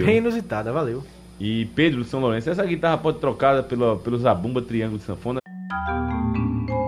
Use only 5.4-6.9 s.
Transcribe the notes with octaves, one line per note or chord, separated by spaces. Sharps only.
F#3
D#2 G5 B5 D#6 F6 G#6
A#2 B3 G4 F5
A2 A3 B3
G#3 B3 C#4 D4
C5 G#5 B5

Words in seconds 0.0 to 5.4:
Bem inusitada, valeu. E Pedro São Lourenço, essa guitarra pode ser trocada pelo, pelo Zabumba Triângulo de Sanfona?